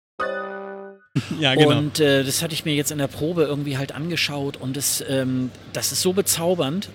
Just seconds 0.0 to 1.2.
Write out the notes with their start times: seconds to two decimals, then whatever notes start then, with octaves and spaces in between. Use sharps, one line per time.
0.20 G3 C5 C#5 D#5 D#6 F#6 A6